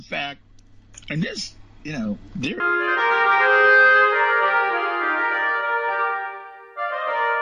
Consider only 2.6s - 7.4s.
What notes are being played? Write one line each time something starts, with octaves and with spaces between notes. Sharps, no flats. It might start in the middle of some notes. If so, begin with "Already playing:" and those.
Already playing: F4 G#4
D5
C5
G4 A#4
G4 A#4
G4 A#4
G#4 C5
C5
A#4 D5
G4 A#4
F4 G#4
D#4 G4
G4 A#4
A#4 D5
A#4 D5
G4 A#4
D5 F5
C5 D#5
A#4 D5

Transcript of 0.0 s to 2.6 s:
fact, and this, you know, there